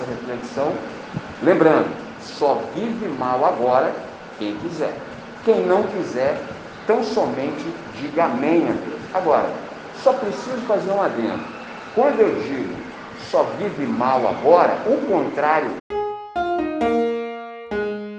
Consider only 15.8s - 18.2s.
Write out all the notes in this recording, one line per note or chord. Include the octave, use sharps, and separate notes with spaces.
G#4
F4
D#4
A#3
G#3